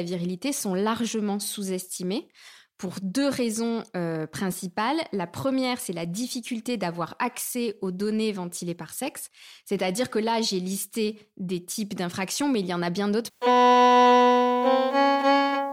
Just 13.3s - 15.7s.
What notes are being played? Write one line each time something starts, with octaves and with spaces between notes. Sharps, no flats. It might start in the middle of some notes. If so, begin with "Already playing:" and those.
B3
C4
C#4
C#4